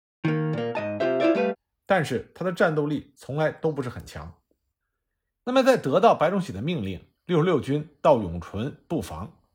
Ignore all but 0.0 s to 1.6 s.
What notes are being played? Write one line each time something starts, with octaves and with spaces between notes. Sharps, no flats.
D#3 A#3
A#2 A#3
G#2 D#5 A5
C3 F4 G4 C5 E5
E4 F4 A4 C5 D5 E5
G3 A3 B4 F5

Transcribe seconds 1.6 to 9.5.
但是他的战斗力从来都不是很强。那么，在得到白崇禧的命令，六十六军到永淳布防，